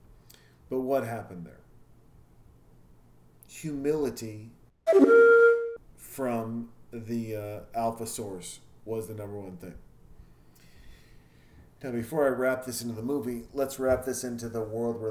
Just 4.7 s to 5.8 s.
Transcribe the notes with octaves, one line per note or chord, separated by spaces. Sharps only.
E5
G4
C#4
A#4